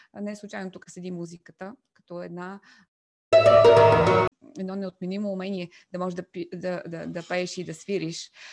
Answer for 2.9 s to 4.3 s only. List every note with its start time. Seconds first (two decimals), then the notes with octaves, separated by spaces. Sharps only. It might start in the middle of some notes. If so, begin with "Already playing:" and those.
3.33 E5
3.46 D5
3.64 A#4
3.77 D#3
3.92 E2
4.07 F#3